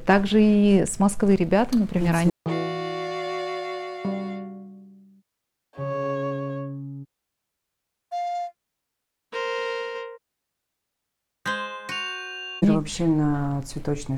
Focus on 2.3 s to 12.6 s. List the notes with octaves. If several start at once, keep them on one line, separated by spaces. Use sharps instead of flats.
E3 F#4 D5 F5
G3
C#3 C#5
F5
A#4 C5
G#3 C5 G6
F#4 C#6 F7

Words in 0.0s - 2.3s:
Также и с Москвы ребята, например, Питер